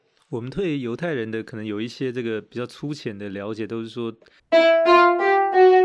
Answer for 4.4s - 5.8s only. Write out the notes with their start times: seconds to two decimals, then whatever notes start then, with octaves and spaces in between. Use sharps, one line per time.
4.53 E4
4.86 F4
5.20 G4
5.54 F#4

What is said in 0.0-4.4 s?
我们对犹太人的可能有一些这个比较粗浅的了解，都是说